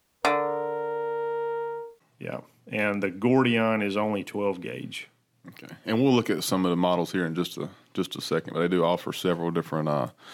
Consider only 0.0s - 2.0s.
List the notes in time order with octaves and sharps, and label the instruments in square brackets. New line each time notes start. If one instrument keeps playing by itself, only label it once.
[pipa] D3 [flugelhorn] A#4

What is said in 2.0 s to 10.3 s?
Yeah, and the Gordion is only 12 gauge. Okay. And we'll look at some of the models here in just a just a second, but they do offer several different uh,